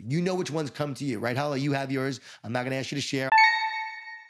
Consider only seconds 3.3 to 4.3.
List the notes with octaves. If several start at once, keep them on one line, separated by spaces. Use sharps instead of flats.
A5
C#7
A#6